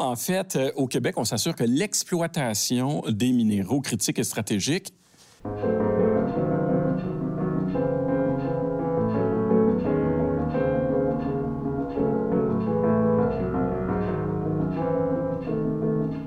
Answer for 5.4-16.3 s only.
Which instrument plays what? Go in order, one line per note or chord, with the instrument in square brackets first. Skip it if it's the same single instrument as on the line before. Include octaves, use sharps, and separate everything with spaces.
[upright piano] G#2
F#3 A3 C4
G#2
F#3 A3 C4
C#2
C3 D#3 F#3 C4
C#2
C3 D#3 F#3 C4
C3
D#3 F#3
C3
D#3 F#3
F#2
C#3 E3 C4
F#2
C#3 E3 C4
C#3
E3 C4
C#3
E3 C4
A2
F#3 A3 C#4
A2
F#3 A3 C#4
E2
D#3 G#3 C#4
E2
D#3 G#3 C#4
D#2
C#3 G#3 C4
D#2
C#3 G#3 C4
D#2
C#3 G#3
D#2
C#3 G#3
C#2
C#3 F#3 A3 C#4
C#2
C#3 F#3 A3 C#4
A2
E3 G#3
A2
E3 G#3
C2
C3 F#3
C2
C3 F#3
G#2
D#3 F#3
G#2
D#3 F#3
F#2
E3 C4
F#2
E3 C4
C3
D#3 A3
C3
D#3 A3
F#2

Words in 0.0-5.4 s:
En fait, euh, au Québec, on s'assure que l'exploitation des minéraux critiques et stratégiques,